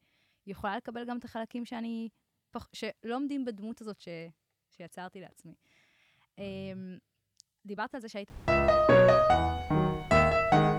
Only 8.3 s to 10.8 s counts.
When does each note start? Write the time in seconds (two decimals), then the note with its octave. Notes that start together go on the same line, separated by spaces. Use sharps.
8.48 C#2 E5
8.68 D#5
8.89 B2 F#3 C#5
9.08 D#5
9.29 E2 F#5
9.70 D#3 F#3
10.11 D#2 E5
10.31 E5
10.52 D#3 G#3 F#5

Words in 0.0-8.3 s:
יכולה לקבל גם את החלקים שאני, פח, שלא עומדים בדמות הזאת ש, שיצרתי לעצמי. Mm-hmm. אה, דיברת על זה שהיית